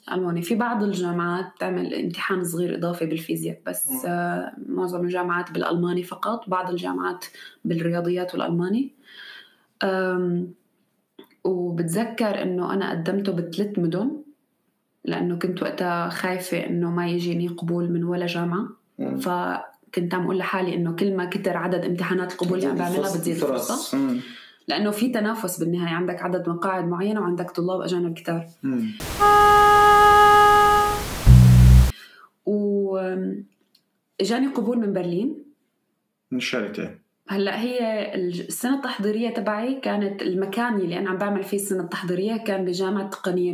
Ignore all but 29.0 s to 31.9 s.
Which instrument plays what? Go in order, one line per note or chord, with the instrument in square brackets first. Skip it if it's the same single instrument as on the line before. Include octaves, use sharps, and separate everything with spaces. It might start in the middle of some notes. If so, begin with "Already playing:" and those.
[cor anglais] G#4
[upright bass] B1